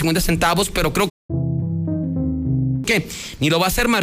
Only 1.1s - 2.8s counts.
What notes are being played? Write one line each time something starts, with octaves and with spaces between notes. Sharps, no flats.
E2 C3 E3 E4
G2 E3
F#2 E3 D#4
C4
D#2 D#3 C4
C2 C3 D#3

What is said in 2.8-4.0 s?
que ni lo va a hacer más